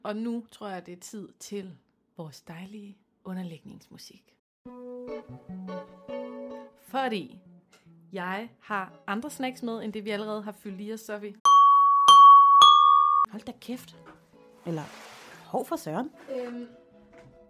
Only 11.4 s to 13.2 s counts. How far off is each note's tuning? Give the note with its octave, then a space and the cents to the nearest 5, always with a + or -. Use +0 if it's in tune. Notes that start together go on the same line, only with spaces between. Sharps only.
C#6 +25
C#6 +20
D6 +35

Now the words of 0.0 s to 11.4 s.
Og nu tror jeg, det er tid til vores dejlige underlægningsmusik. Fordi jeg har andre snacks med, end det vi allerede har fyldt i os, Sofie.